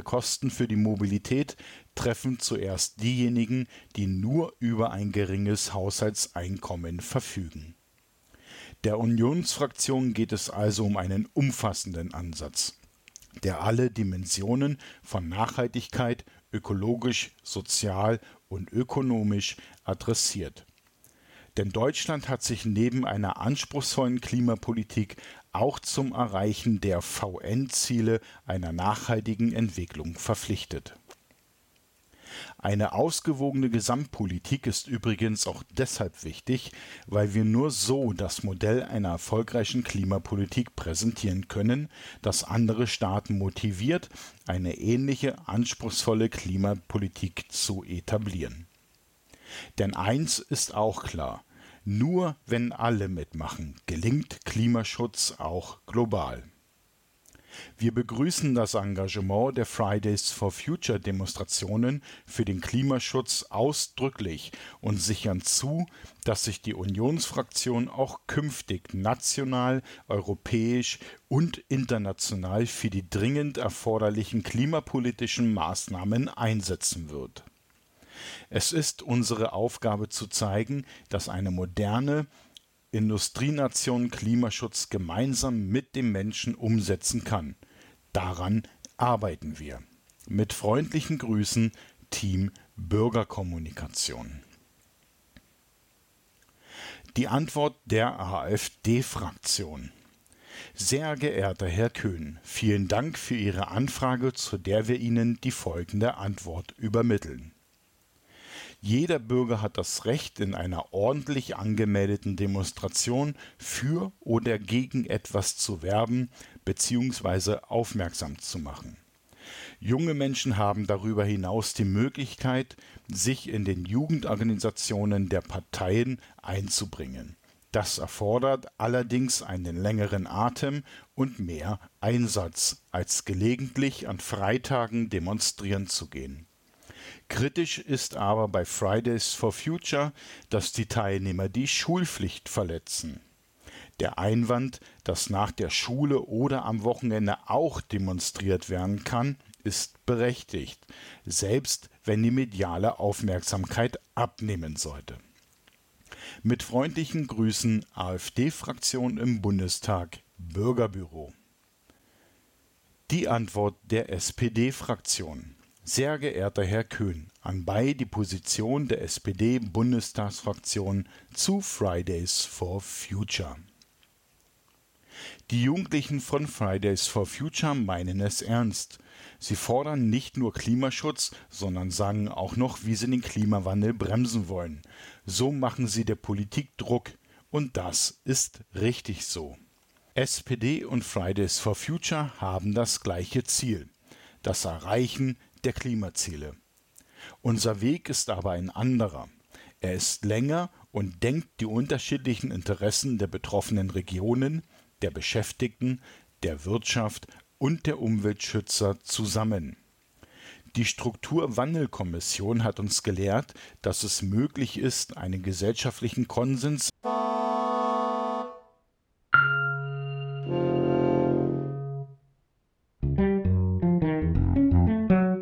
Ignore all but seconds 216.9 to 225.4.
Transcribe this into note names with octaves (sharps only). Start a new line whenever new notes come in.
A3 B3
C#3 F6
F1 F3
C#2
G3
F#2
F3
D#3
E2
F1
C#4
F2
A3
F#3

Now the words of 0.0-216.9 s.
Kosten für die Mobilität treffen zuerst diejenigen, die nur über ein geringes Haushaltseinkommen verfügen. Der Unionsfraktion geht es also um einen umfassenden Ansatz, der alle Dimensionen von Nachhaltigkeit, ökologisch, sozial und ökonomisch adressiert. Denn Deutschland hat sich neben einer anspruchsvollen Klimapolitik auch zum Erreichen der VN-Ziele einer nachhaltigen Entwicklung verpflichtet. Eine ausgewogene Gesamtpolitik ist übrigens auch deshalb wichtig, weil wir nur so das Modell einer erfolgreichen Klimapolitik präsentieren können, das andere Staaten motiviert, eine ähnliche anspruchsvolle Klimapolitik zu etablieren. Denn eins ist auch klar, nur wenn alle mitmachen, gelingt Klimaschutz auch global. Wir begrüßen das Engagement der Fridays for Future Demonstrationen für den Klimaschutz ausdrücklich und sichern zu, dass sich die Unionsfraktion auch künftig national, europäisch und international für die dringend erforderlichen klimapolitischen Maßnahmen einsetzen wird. Es ist unsere Aufgabe zu zeigen, dass eine moderne, Industrienation Klimaschutz gemeinsam mit dem Menschen umsetzen kann. Daran arbeiten wir. Mit freundlichen Grüßen, Team Bürgerkommunikation. Die Antwort der AfD-Fraktion. Sehr geehrter Herr Köhn, vielen Dank für Ihre Anfrage, zu der wir Ihnen die folgende Antwort übermitteln. Jeder Bürger hat das Recht, in einer ordentlich angemeldeten Demonstration für oder gegen etwas zu werben bzw. aufmerksam zu machen. Junge Menschen haben darüber hinaus die Möglichkeit, sich in den Jugendorganisationen der Parteien einzubringen. Das erfordert allerdings einen längeren Atem und mehr Einsatz, als gelegentlich an Freitagen demonstrieren zu gehen. Kritisch ist aber bei Fridays for Future, dass die Teilnehmer die Schulpflicht verletzen. Der Einwand, dass nach der Schule oder am Wochenende auch demonstriert werden kann, ist berechtigt, selbst wenn die mediale Aufmerksamkeit abnehmen sollte. Mit freundlichen Grüßen AfD-Fraktion im Bundestag Bürgerbüro. Die Antwort der SPD-Fraktion. Sehr geehrter Herr Köhn, anbei die Position der SPD-Bundestagsfraktion zu Fridays for Future. Die Jugendlichen von Fridays for Future meinen es ernst. Sie fordern nicht nur Klimaschutz, sondern sagen auch noch, wie sie den Klimawandel bremsen wollen. So machen sie der Politik Druck. Und das ist richtig so. SPD und Fridays for Future haben das gleiche Ziel. Das Erreichen der Klimaziele. Unser Weg ist aber ein anderer. Er ist länger und denkt die unterschiedlichen Interessen der betroffenen Regionen, der Beschäftigten, der Wirtschaft und der Umweltschützer zusammen. Die Strukturwandelkommission hat uns gelehrt, dass es möglich ist, einen gesellschaftlichen Konsens